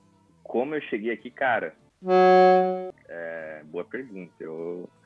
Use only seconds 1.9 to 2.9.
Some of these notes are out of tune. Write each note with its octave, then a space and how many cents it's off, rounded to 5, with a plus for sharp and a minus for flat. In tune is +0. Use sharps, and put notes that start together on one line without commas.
F#3 -5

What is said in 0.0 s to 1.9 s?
como eu cheguei aqui, cara,